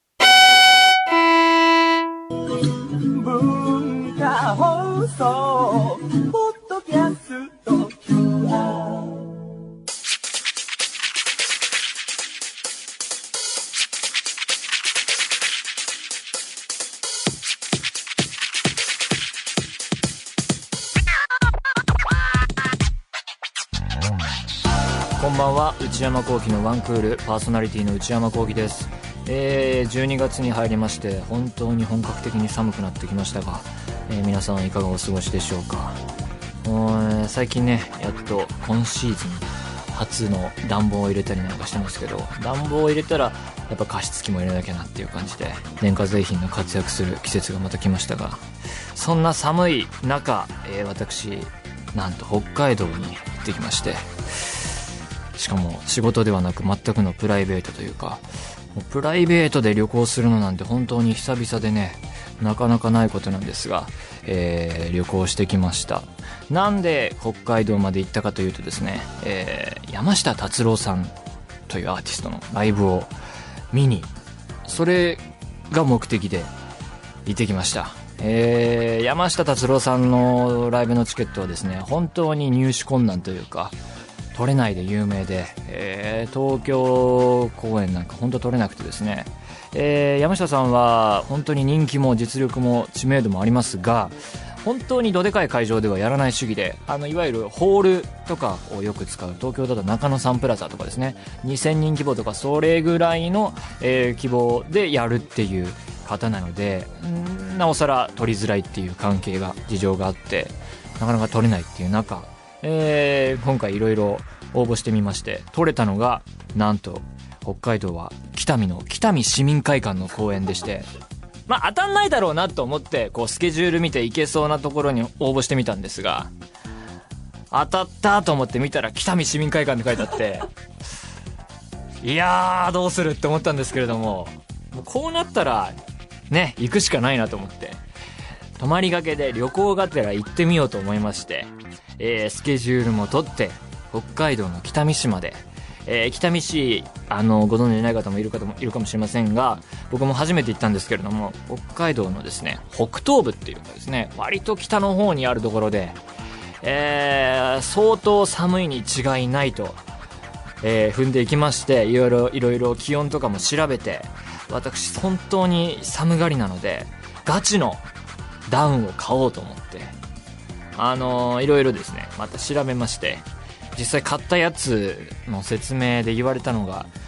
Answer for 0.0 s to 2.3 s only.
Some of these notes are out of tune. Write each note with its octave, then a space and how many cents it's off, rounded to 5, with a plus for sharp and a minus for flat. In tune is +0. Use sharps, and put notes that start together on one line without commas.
F#5 +30
E4 +5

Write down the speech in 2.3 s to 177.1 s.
化放送 ポッドキャスト QR こんばんは。内山聖輝のワンクール。パーソナリティの内山聖輝です。えー、12月に入りまして本当に本格的に寒くなってきましたが、えー皆さんはいかがお過ごしでしょうか。う、最近ねやっと今シーズン初の暖房を入れたりなんかしてますけど暖房を入れたらやっぱ加湿器も入れなきゃなっていう感じで電化製品の活躍する季節がまた来ましたがそんな寒い中、えー私なんと北海道に行ってきましてしかも仕事ではなく全くのプライベートというかプライベートで旅行するのなんて本当に久々でねなかなかないことなんですが、えー旅行してきましたなんで北海道まで行ったかというとですね、えー山下達郎さんというアーティストのライブを見にそれが目的で行ってきました。えー、山下達郎さんのライブのチケットはですね、本当に入手困難というか、取れないで有名で、えー東京公演なんか本当取れなくてですね、えー山下さんは本当に人気も実力も知名度もありますが、本当にどでかい会場ではやらない主義で、あの、いわゆるホールとかをよく使う、東京だと中野サンプラザとかですね、2000人規模とかそれぐらいの、えー規模でやるっていう 方なので、なおさら取りづらいっていう関係が、事情があって、なかなか取れないっていう中、えー今回いろいろ応募してみまして、取れたのが、なんと、北海道は北見の北見市民会館の公演でして、まあ当たんないだろうなと思って、こうスケジュール見て行けそうなところに応募してみたんですが、当たったと思って見たら北見市民会館って書いてあって、いやーどうするって思ったんですけれども、もうこうなったら、ね、行くしかないなと思って、泊まりがけで旅行がてら行ってみようと思いまして、えースケジュールも取って、北海道の北見市まで、えー北見市、あの、ご存知ない方もいる方もいるかもしれませんが、僕も初めて行ったんですけれども、北海道のですね、北東部っていうかですね、割と北の方にあるところで、えー相当寒いに違いないと、えー踏んでいきまして、いろいろ、いろいろ気温とかも調べて、私本当に寒がりなので、ガチのダウンを買おうと思って、あのーいろいろですね、また調べまして、実際買ったやつの説明で言われたのが、